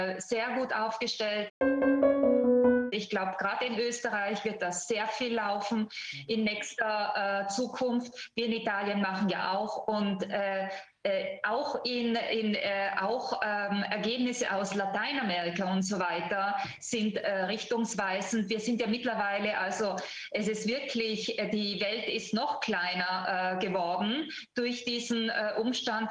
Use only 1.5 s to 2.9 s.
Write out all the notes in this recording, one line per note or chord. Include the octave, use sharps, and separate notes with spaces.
C#4 C5
C#4 C5
C#4 C#5
B3 C#5
B3
B3 B4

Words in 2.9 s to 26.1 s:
Ich glaube, gerade in Österreich wird das sehr viel laufen in nächster Zukunft. Wir Italien machen ja auch und äh, äh, auch in, in äh, auch ähm, Ergebnisse aus Lateinamerika und so weiter sind äh, richtungsweisend. Wir sind ja mittlerweile, also es ist wirklich, äh, die Welt ist noch kleiner äh, geworden durch diesen äh, Umstand.